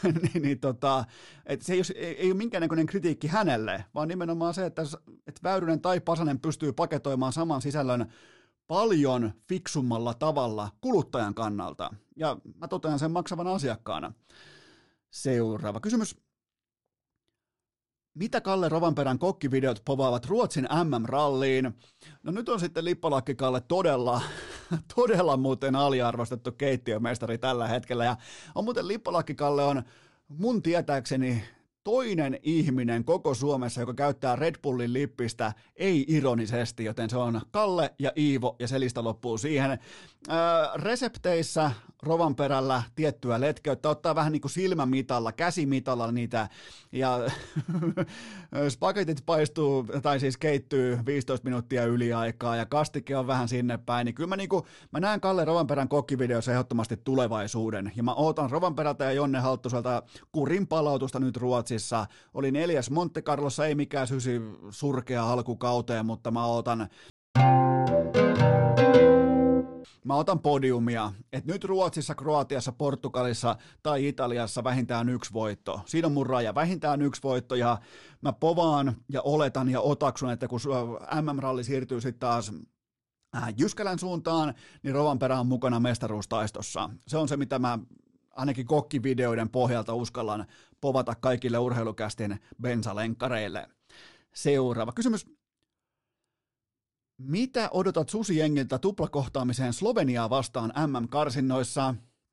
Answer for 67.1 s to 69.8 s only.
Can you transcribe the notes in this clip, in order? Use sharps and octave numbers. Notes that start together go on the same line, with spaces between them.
C3 F4
E2
F3 G#3 B3
G2 B2 D#3
C4 C#4 B4
E2 C4 B4